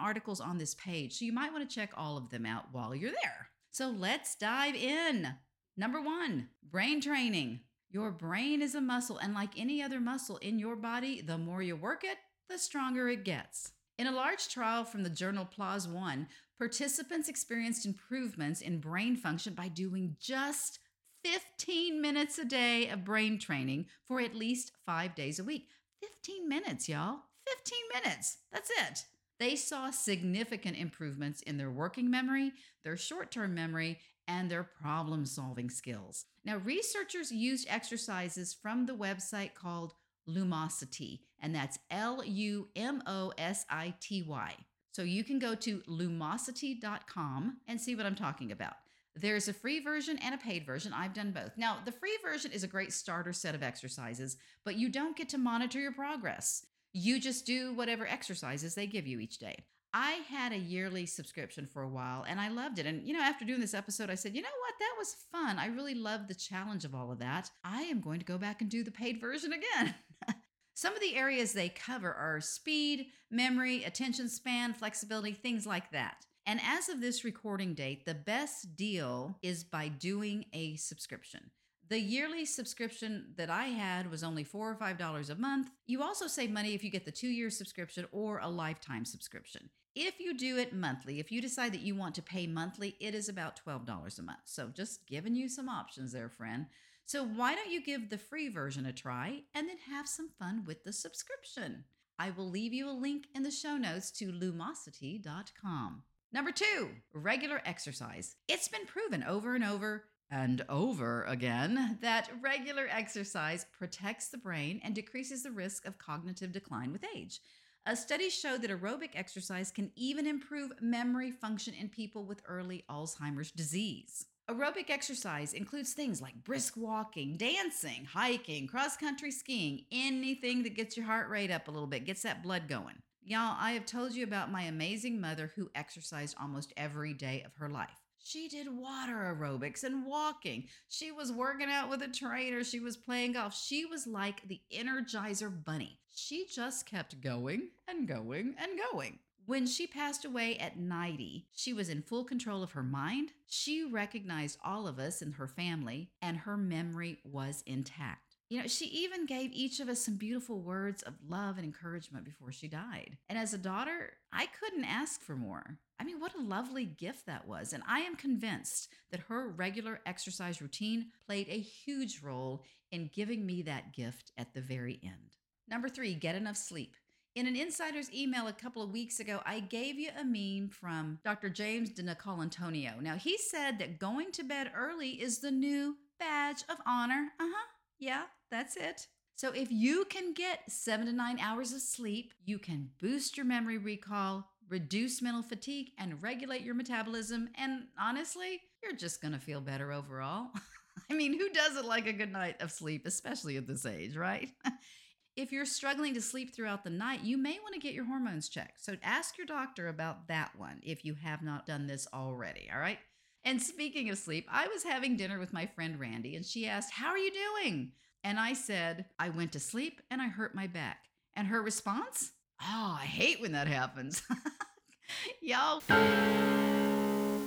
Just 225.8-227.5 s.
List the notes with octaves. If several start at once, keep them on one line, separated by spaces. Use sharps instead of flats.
G#3 C#4 A4 F6 G6